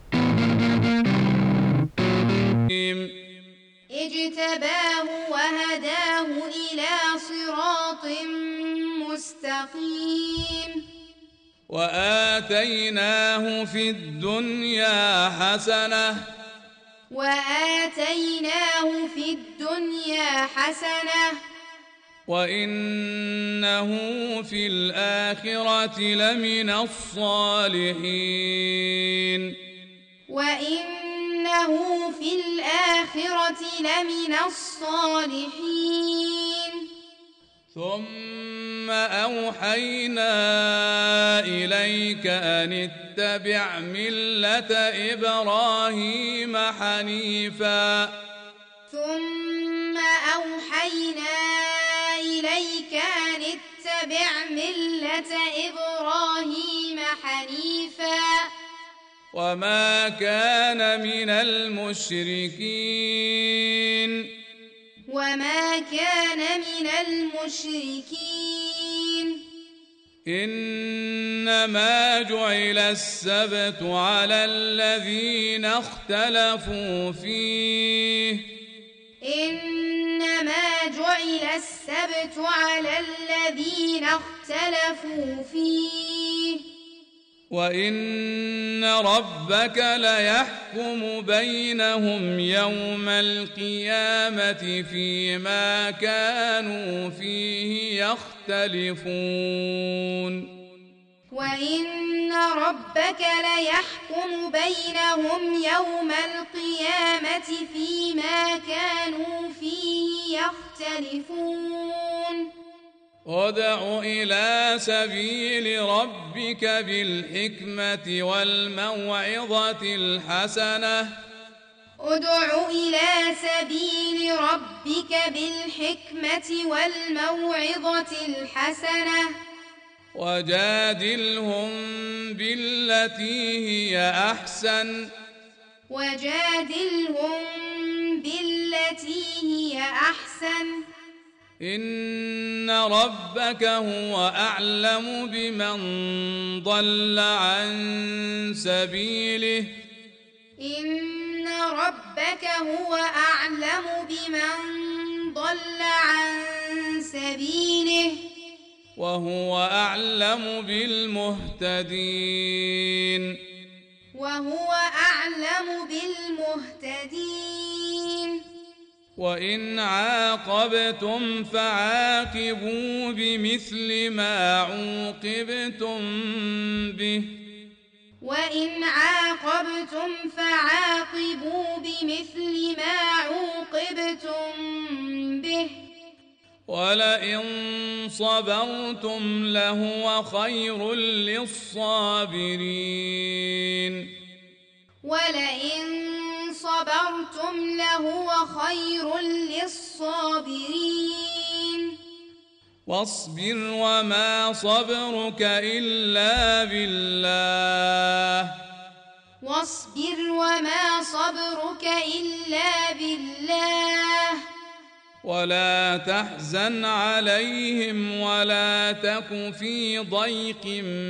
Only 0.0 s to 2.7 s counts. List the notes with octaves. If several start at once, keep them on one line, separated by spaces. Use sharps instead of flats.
A2 E3 B3
A#3
A#3
A#3
C3 D#3 G3
A#2 F#3
G3